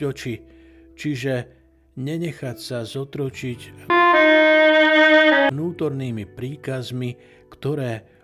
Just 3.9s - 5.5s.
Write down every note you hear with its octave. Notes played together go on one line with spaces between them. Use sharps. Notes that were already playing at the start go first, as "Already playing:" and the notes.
Already playing: F4
D#4
C#4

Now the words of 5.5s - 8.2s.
vnútornými príkazmi, ktoré